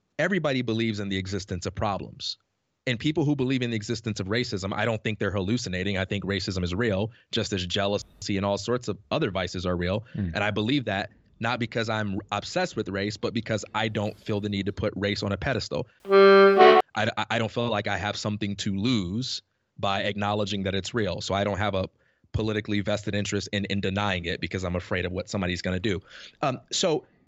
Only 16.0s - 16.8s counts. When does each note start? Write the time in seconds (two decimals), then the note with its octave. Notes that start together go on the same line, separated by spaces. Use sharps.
16.07 G3
16.59 A3 F#4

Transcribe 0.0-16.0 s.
everybody believes in the existence of problems. And people who believe in the existence of racism, I don't think they're hallucinating. I think racism is real, just as jealousy and all sorts of other vices are real. Mm. And I believe that not because I'm obsessed with race, but because I don't feel the need to put race on a pedestal.